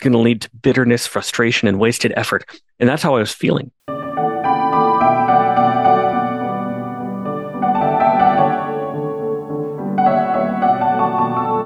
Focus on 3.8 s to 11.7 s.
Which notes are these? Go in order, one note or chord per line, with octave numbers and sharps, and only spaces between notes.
C#3 D5
D5
E3 A3 D5 F#5
C#3 G5 B5
E3 A3 B5 D6
B2 E5 G5
F#3 A3 D5 F#5
B2 D5 F#5
F#3 A3 D5 F#5
B2
G3 B3
B2
G3 B3
D3 D5
G3 B3
D5 F#5
A5
D3 E5 G5
E5 G5
G3 B3
D5 F#5
D3 C#5
A3
D3
A3
D3
G3 B3
F#5
D3 C#5 E5
G3 B3 C#5 E5
B2 D5 F#5
F#5 A5
F#3 A3
A5 C#6
B2 A5 C#6
C#6 E6
F#3 A3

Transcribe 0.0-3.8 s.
going to lead to bitterness, frustration, and wasted effort. And that's how I was feeling.